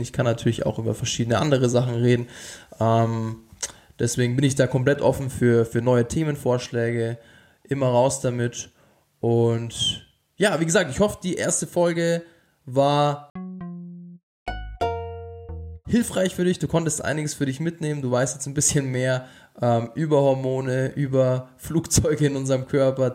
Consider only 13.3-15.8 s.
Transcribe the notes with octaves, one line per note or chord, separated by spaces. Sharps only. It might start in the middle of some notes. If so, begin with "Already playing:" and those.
F#3
F3
G#1 F#5
F2 A#4 F5
E2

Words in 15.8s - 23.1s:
hilfreich für dich. Du konntest einiges für dich mitnehmen. Du weißt jetzt ein bisschen mehr ähm, über Hormone, über Flugzeuge in unserem Körper,